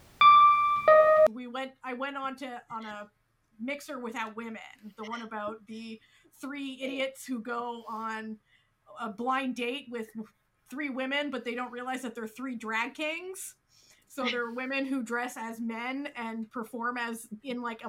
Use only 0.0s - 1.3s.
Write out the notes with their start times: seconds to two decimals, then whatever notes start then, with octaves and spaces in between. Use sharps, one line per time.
0.21 D6
0.88 D#5